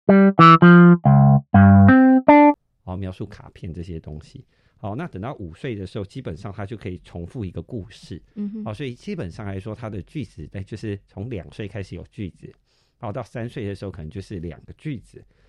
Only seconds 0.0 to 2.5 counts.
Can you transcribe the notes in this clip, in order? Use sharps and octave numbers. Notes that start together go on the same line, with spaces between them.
G3
E3
F3
C#2
G2
C4
D4